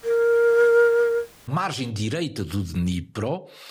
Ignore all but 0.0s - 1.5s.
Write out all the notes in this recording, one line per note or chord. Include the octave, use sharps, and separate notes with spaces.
A#4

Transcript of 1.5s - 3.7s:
margem direita do Dnipro